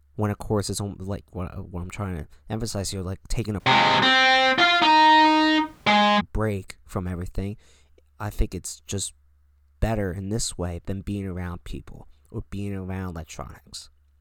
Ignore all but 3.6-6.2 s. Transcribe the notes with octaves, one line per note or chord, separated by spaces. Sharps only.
C3 G#3
C4
F4 F5
D#4
G#3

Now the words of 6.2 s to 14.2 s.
break from everything. I think it's just better in this way than being around people or being around electronics,